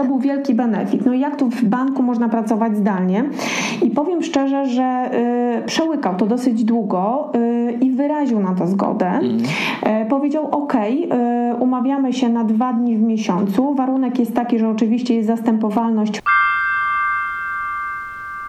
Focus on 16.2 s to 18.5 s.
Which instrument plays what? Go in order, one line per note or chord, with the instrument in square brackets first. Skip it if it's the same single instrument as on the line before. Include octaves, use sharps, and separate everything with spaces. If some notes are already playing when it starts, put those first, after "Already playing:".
[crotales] D6 F6 G6 C7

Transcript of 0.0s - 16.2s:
był wielki benefit. No i jak tu w banku można pracować zdalnie? I powiem szczerze, że y, przełykał to dosyć długo y, i wyraził na to zgodę. Mhm. Y, powiedział, ok, umawiamy się na dwa dni w miesiącu. Warunek jest taki, że oczywiście jest zastępowalność